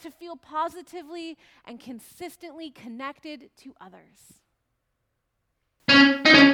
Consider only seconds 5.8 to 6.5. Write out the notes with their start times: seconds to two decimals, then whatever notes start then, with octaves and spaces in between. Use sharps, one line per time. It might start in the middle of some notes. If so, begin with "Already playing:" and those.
5.89 C#4
6.25 D#4
6.34 C#4